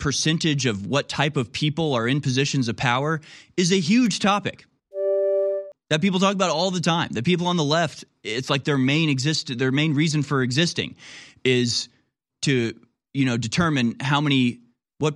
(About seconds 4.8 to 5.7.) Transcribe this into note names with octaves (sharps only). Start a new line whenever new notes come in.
G4 D5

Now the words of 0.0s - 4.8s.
percentage of what type of people are in positions of power is a huge topic